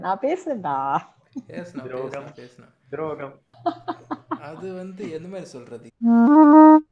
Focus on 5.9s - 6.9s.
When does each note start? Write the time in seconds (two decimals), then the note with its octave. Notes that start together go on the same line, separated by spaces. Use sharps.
6.02 A#3
6.27 D4
6.35 D#4
6.44 D4
6.53 D#4